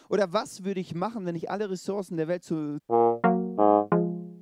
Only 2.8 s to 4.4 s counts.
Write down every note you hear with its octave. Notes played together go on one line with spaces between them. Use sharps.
A#2
F#3 A#3
G#2
F3 G#3